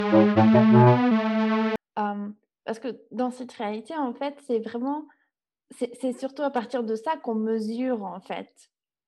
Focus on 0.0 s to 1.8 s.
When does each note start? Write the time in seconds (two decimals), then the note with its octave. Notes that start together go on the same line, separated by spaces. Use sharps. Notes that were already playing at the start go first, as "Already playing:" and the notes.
Already playing: G#3
0.12 A2
0.36 A2 A3
0.53 B2
0.70 B2
0.86 B3
1.11 A3